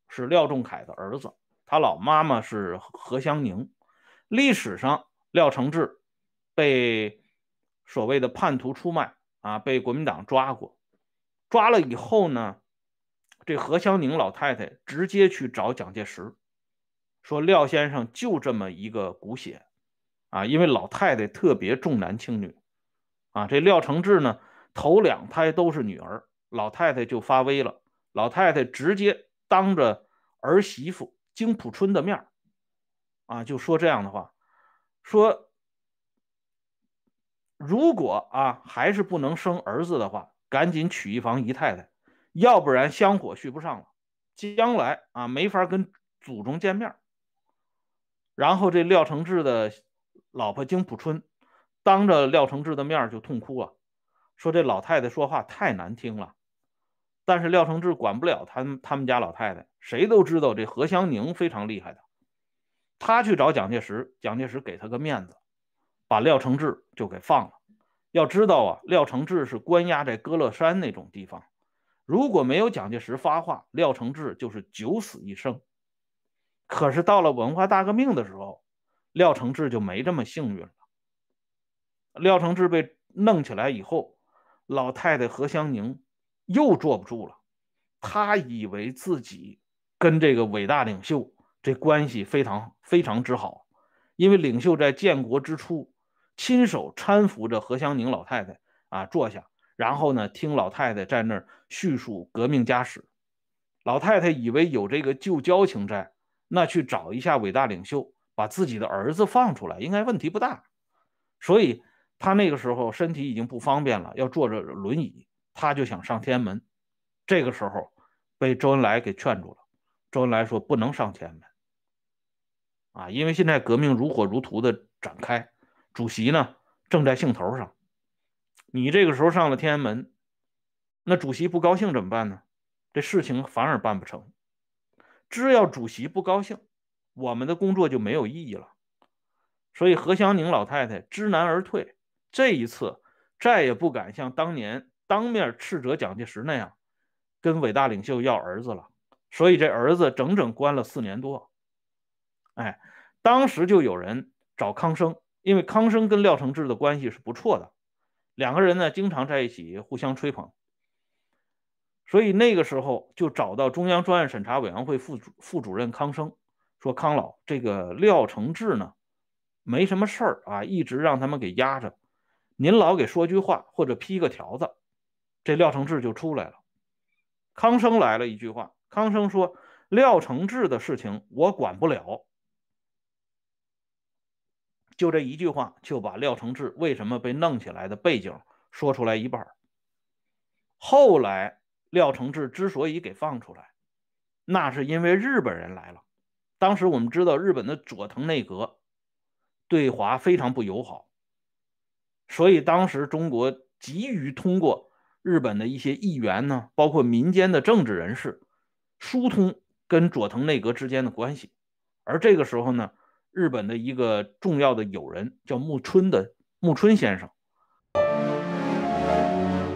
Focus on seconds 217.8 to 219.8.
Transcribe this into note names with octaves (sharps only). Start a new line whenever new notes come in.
D3 F3 A3 D5 E5
C3 F3 G#3 C#4
D#2 D#3 F#3 A3 C#4 F5
E5
D#5 F5
F#2 D3 F#3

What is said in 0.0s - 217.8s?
是廖仲恺的儿子，他老妈妈是何香凝。历史上，廖承志被所谓的叛徒出卖啊，被国民党抓过。抓了以后呢，这何香凝老太太直接去找蒋介石，说廖先生就这么一个骨血啊，因为老太太特别重男轻女啊。这廖承志呢，头两胎都是女儿，老太太就发威了，老太太直接当着。儿媳妇金普春的面啊，就说这样的话，说如果啊还是不能生儿子的话，赶紧娶一房姨太太，要不然香火续不上了，将来啊没法跟祖宗见面。然后这廖承志的老婆金普春当着廖承志的面就痛哭了，说这老太太说话太难听了。但是廖承志管不了他他们家老太太，谁都知道这何香凝非常厉害的。他去找蒋介石，蒋介石给他个面子，把廖承志就给放了。要知道啊，廖承志是关押在歌乐山那种地方，如果没有蒋介石发话，廖承志就是九死一生。可是到了文化大革命的时候，廖承志就没这么幸运了。廖承志被弄起来以后，老太太何香凝。又坐不住了，她以为自己跟这个伟大领袖这关系非常非常之好，因为领袖在建国之初亲手搀扶着何香凝老太太啊坐下，然后呢听老太太在那儿叙述革命家史，老太太以为有这个旧交情在，那去找一下伟大领袖，把自己的儿子放出来，应该问题不大，所以他那个时候身体已经不方便了，要坐着轮椅。他就想上天安门，这个时候被周恩来给劝住了。周恩来说：“不能上天安门。”啊，因为现在革命如火如荼的展开，主席呢正在兴头上，你这个时候上了天安门，那主席不高兴怎么办呢？这事情反而办不成。只要主席不高兴，我们的工作就没有意义了。所以何香凝老太太知难而退，这一次再也不敢像当年当面斥责蒋介石那样，跟伟大领袖要儿子了。所以这儿子整整关了四年多。哎，当时就有人找康生，因为康生跟廖承志的关系是不错的，两个人呢经常在一起互相吹捧。所以那个时候就找到中央专案审查委员会副主副主任康生，说康老，这个廖承志呢。没什么事儿啊，一直让他们给压着。您老给说句话或者批个条子，这廖承志就出来了。康生来了一句话，康生说：“廖承志的事情我管不了。”就这一句话，就把廖承志为什么被弄起来的背景说出来一半。后来廖承志之所以给放出来，那是因为日本人来了。当时我们知道日本的佐藤内阁。对华非常不友好，所以当时中国急于通过日本的一些议员呢，包括民间的政治人士，疏通跟佐藤内阁之间的关系。而这个时候呢，日本的一个重要的友人叫木村的木村先生